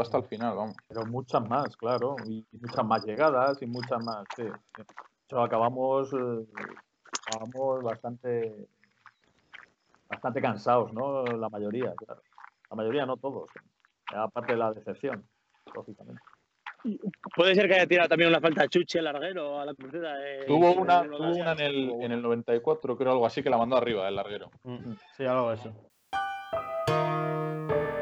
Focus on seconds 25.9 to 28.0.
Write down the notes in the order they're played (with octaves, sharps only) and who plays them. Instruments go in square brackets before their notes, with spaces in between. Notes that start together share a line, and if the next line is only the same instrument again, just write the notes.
[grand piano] G5 D6 F#6
[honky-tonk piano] E5 D#6
[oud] D#3 [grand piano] F4
[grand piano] E1 [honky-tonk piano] A4 D5